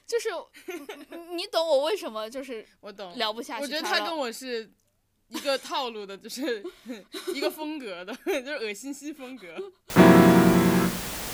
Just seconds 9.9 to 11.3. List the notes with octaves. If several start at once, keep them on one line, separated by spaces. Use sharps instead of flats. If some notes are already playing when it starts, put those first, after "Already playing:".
G2 C3 F3 F#3 A#3 E4